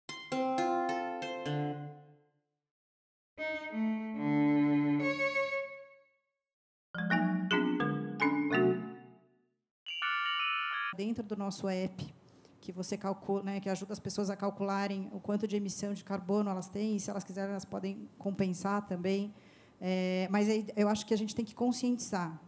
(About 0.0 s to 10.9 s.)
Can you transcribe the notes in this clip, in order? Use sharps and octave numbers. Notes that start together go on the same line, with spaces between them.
C6
C4
F4
A4
C5
D3
D#4
A3
D3
C#5
F3 G#3
F#3 A#3 D#4 G#5
B3 C4 D4 F4 G#4
D3 G#3 A#4
C#4 D4 A4 G#5
C3 F#3 A3 B3 F#4
D7 F7 F#7
D6 F6 F#6 A6 C#7 D7
A#6 C#7 F7 F#7
E6 D#7 F7
D6 F6 G#6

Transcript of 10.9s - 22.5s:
dentro do nosso app, que você calcula, né, que ajuda as pessoas a calcularem o quanto de emissão de carbono elas têm, e se elas quiserem elas podem compensar também. É, mas eu acho que a gente tem que conscientizar,